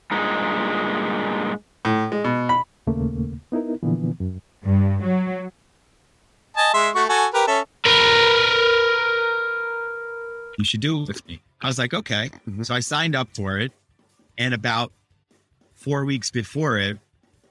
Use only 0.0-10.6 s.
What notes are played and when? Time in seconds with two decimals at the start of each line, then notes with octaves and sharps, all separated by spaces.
0.11 G2 A#2 G#3 D#4
1.85 A2
2.12 G#3
2.24 B2
2.49 B5
2.87 D#2 A#2 C#3 A3 A#3
3.52 B3 D#4 E4 A#4
3.83 A#2 D3 E3 F3 B3
4.20 F#2
4.64 G2
5.05 F#3
6.57 D#5 G#5 A5
6.74 G#3 E5 C6
6.95 A3 F#4 C#6
7.09 F#4 A4 G#5
7.34 G4 A#4 B4
7.47 C#4 A4 E5
7.85 A#4 B4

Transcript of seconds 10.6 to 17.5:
You should do it with me." I was like, "Okay." Mm-hmm. So I signed up for it, and about four weeks before it,